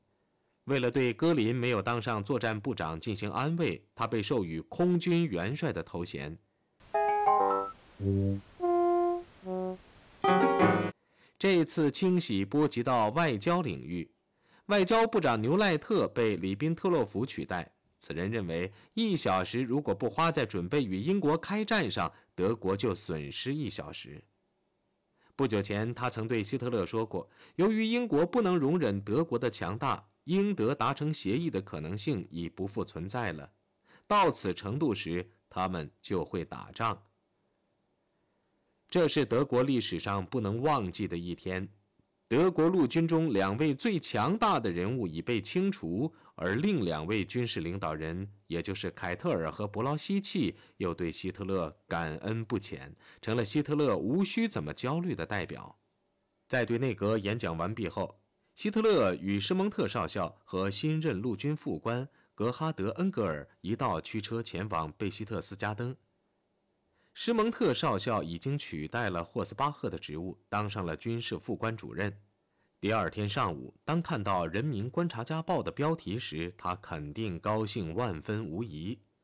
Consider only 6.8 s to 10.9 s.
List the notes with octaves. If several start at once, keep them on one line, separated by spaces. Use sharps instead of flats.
G#4 E5
G#5
G#3 G5 G#5 C6
G2
E6
G2
F4
F#3
F#3 G4 D#6
C#4 A#4
G#2 E3 F#3